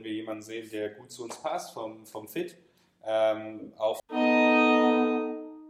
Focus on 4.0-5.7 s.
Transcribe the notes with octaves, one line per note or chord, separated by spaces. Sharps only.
B3 D#4 A4 D#5